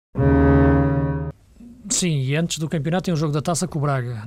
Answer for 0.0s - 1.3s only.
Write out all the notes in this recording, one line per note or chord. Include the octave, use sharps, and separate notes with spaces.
D#2 C#3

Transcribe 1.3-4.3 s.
Sim, e antes do campeonato tem o jogo da taça com o Braga.